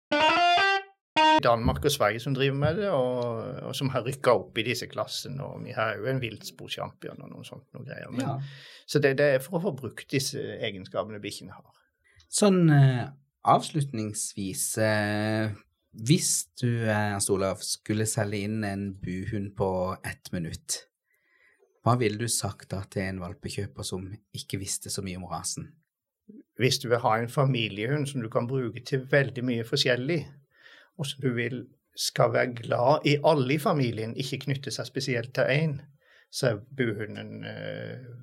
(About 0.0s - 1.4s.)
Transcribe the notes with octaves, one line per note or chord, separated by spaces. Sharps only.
D4
D#4
E4
F4
G4
D#4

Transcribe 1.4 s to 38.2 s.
Danmark og Sverige som driver med det, og, og som har rykka opp i disse klassene. Og vi har jo en viltsporsjampion og noen sånt noe greier. Men, Ja. Så det, det er for å få brukt disse egenskapene bikkjene har. Sånn eh, avslutningsvis eh, Hvis du, Hans Olav, skulle selge inn en buhund på ett minutt, hva ville du sagt da til en valpekjøper som ikke visste så mye om rasen? Hvis du vil ha en familiehund som du kan bruke til veldig mye forskjellig, og som du vil skal være glad i alle i familien, ikke knytte seg spesielt til én, så er buhunden eh,